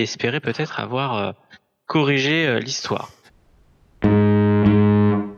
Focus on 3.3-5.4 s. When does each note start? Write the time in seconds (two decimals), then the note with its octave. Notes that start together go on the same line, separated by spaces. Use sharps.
4.04 G#2
4.66 G#2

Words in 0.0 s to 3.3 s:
et espérer peut-être avoir euh, corrigé euh, l'histoire.